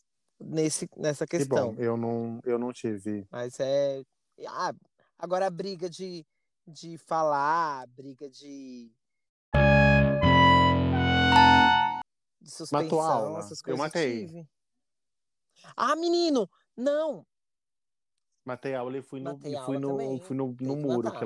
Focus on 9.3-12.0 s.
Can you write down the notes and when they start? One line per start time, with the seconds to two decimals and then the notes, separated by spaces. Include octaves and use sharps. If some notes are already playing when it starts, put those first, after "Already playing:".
9.54 C#2 D5 G#5
10.23 F2 C3 B5
10.95 F#5
11.32 A5 A#5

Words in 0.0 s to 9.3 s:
nesse, nessa Que bom, questão. eu não, eu não tive. Mas é. Ah, agora a briga de, de falar, briga de,